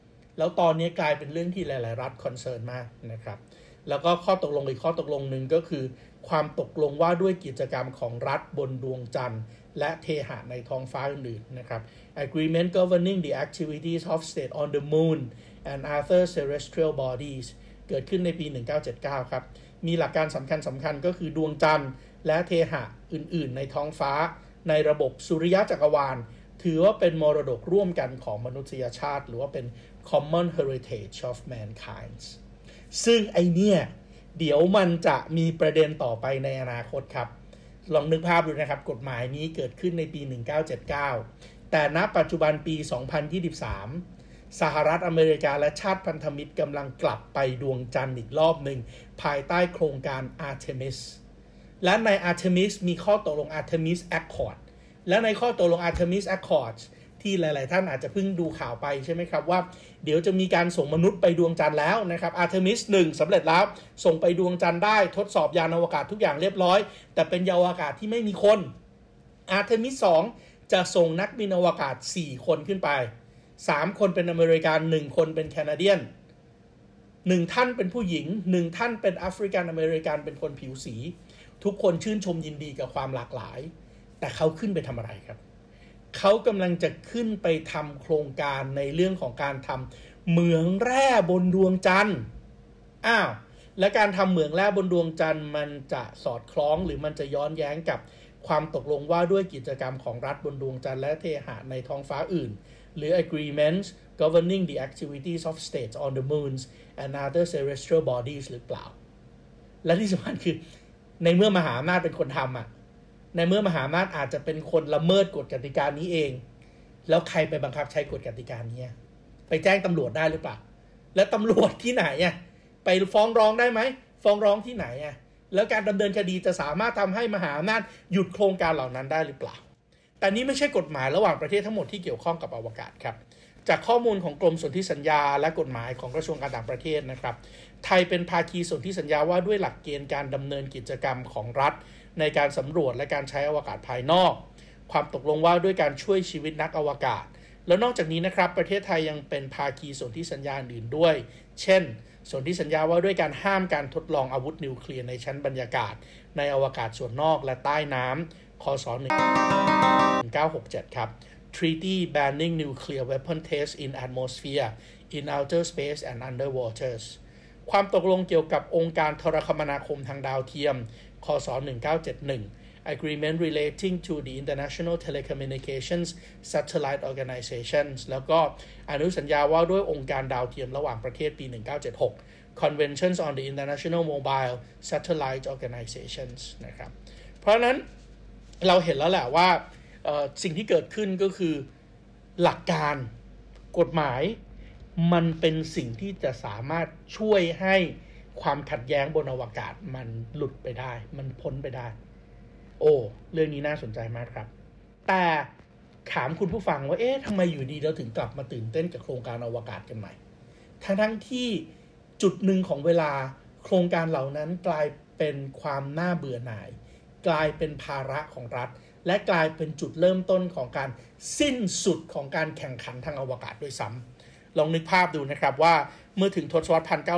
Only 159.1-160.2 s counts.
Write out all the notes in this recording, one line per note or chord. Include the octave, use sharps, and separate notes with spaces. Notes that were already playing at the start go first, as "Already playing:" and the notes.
Already playing: G3 D#4
C4
G4
G3
D#4
C4
G4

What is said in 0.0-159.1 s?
แล้วตอนนี้กลายเป็นเรื่องที่หลาย ๆ รัฐคอนเซิร์นมากนะครับแล้วก็ข้อตกลงอีกข้อตกลงหนึ่งก็คือความตกลงว่าด้วยกิจกรรมของรัฐบนดวงจันทร์และเทหะในท้องฟ้าอื่น ๆ นะครับ Agreement governing the activities of state on the moon and other terrestrial bodies เกิดขึ้นในปี 1979 ครับ มีหลักการสำคัญสำคัญก็คือดวงจันทร์และเทหะอื่น ๆ ในท้องฟ้าในระบบสุริยะจักรวาลถือว่าเป็นมรดกร่วมกันของมนุษยชาติ หรือว่าเป็น common heritage of mankind ซึ่งไอเนี่ยเดี๋ยวมันจะมีประเด็นต่อไปในอนาคตครับลองนึกภาพดูนะครับ กฎหมายนี้เกิดขึ้นในปี 1979 แต่ณปัจจุบันปี 2023 สหรัฐอเมริกาและชาติพันธมิตรกำลังกลับไปดวงจันทร์อีกรอบหนึ่ง ภายใต้โครงการ Artemis และใน Artemis มีข้อตกลง Artemis Accord และในข้อตกลง Artemis Accord ที่หลาย ๆ ท่านอาจจะเพิ่งดูข่าวไปใช่ไหมครับ ว่า เดี๋ยวจะมีการส่งมนุษย์ไปดวงจันทร์แล้วนะครับ Artemis 1สำเร็จแล้ว ส่งไปดวงจันทร์ได้ทดสอบยานอวกาศทุกอย่างเรียบร้อยแต่เป็นยานอวกาศที่ไม่มีคน Artemis 2จะส่งนักบินอวกาศ 4 คนขึ้นไป 3 คนเป็นอเมริกัน 1 คนเป็นแคนาเดียน หนึ่งท่านเป็นผู้หญิงหนึ่งท่านเป็นแอฟริกันอเมริกันเป็นคนผิวสีทุกคนชื่นชมยินดีกับความหลากหลายแต่เขาขึ้นไปทำอะไรครับเขากำลังจะขึ้นไปทำโครงการในเรื่องของการทำเหมืองแร่บนดวงจันทร์อ้าวและการทำเหมืองแร่บนดวงจันทร์มันจะสอดคล้องหรือมันจะย้อนแย้งกับความตกลงว่าด้วยกิจกรรมของรัฐบนดวงจันทร์และเทหะในท้องฟ้าอื่น หรือ agreements governing the activities of states on the moons and other celestial bodies หรือเปล่า และที่สำคัญคือในเมื่อมหาอำนาจเป็นคนทำอะในเมื่อมหาอำนาจอาจจะเป็นคนละเมิดกฎกติกานี้เองแล้วใครไปบังคับใช้กฎกติกานี้ไปแจ้งตำรวจได้หรือเปล่าและตำรวจที่ไหนอะไปฟ้องร้องได้ไหมฟ้องร้องที่ไหนอะแล้วการดำเนินคดีจะสามารถทำให้มหาอำนาจหยุดโครงการเหล่านั้นได้หรือเปล่าแต่นี้ไม่ใช่กฎหมายระหว่างประเทศทั้งหมดที่เกี่ยวข้องกับอวกาศครับจากข้อมูลของกรมสนธิสัญญา และกฎหมายของกระทรวงการต่างประเทศนะครับไทยเป็นภาคีสนธิสัญญาว่าด้วยหลักเกณฑ์การดำเนินกิจกรรมของรัฐในการสำรวจและการใช้อวกาศภายนอกความตกลงว่าด้วยการช่วยชีวิตนักอวกาศแล้วนอกจากนี้นะครับ ประเทศไทยยังเป็นภาคีส่วนธิสัญญาอื่นด้วยเช่นส่วนธิสัญญาว่าด้วยการห้ามการทดลองอาวุธนิวเคลียร์ในชั้นบรรยากาศในอวกาศส่วนนอกและใต้น้ำคศ